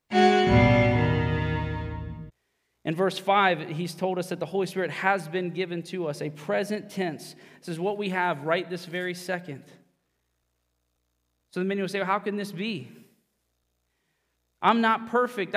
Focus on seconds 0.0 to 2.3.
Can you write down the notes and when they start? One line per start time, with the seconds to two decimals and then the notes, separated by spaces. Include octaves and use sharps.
0.11 G#3 F#4
0.47 A1 D#2 B2 G3
0.96 D#3